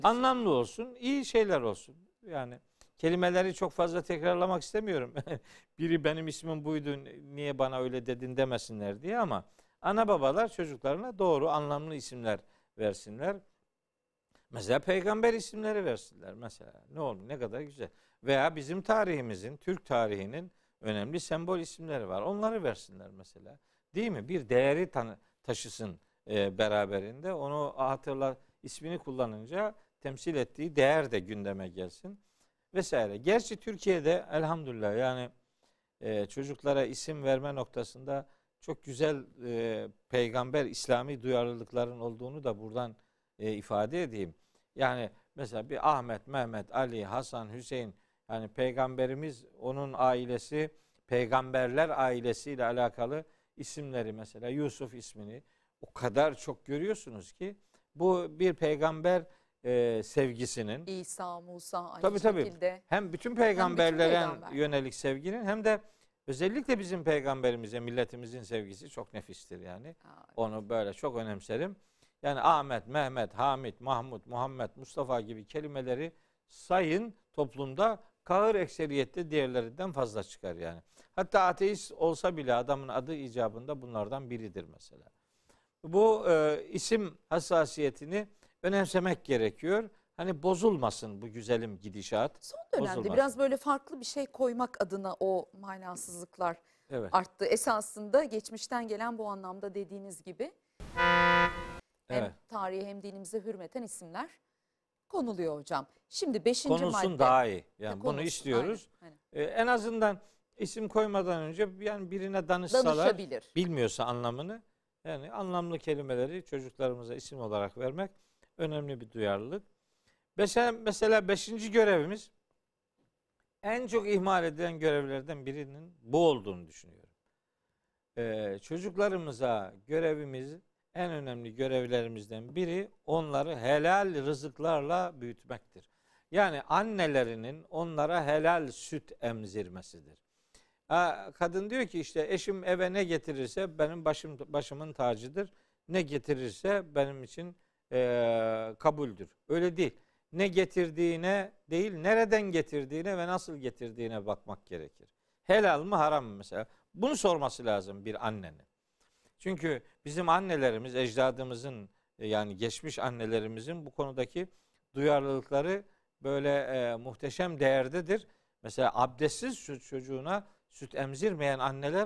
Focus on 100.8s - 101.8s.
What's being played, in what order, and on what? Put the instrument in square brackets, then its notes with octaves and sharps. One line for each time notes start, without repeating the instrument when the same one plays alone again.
[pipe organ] F3 B4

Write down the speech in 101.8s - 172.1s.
hem Evet. tarihe hem dinimize hürmeten isimler konuluyor hocam. Şimdi beşinci Konulsun madde. daha iyi. Yani Ya bunu istiyoruz. aynen, aynen. E, en azından isim koymadan önce yani birine danışsalar bilmiyorsa anlamını yani anlamlı kelimeleri çocuklarımıza isim olarak vermek önemli bir duyarlılık. Mesela, mesela beşinci görevimiz en çok ihmal edilen görevlerden birinin bu olduğunu düşünüyorum. Ee, çocuklarımıza görevimiz en önemli görevlerimizden biri onları helal rızıklarla büyütmektir. Yani annelerinin onlara helal süt emzirmesidir. Kadın diyor ki işte eşim eve ne getirirse benim başım başımın tacıdır. Ne getirirse benim için eee, kabuldür. Öyle değil. Ne getirdiğine değil, nereden getirdiğine ve nasıl getirdiğine bakmak gerekir. Helal mı haram mı mesela? Bunu sorması lazım bir annenin. Çünkü bizim annelerimiz, ecdadımızın e, yani geçmiş annelerimizin bu konudaki duyarlılıkları böyle e, muhteşem değerdedir. Mesela abdestsiz ço- çocuğuna süt emzirmeyen anneler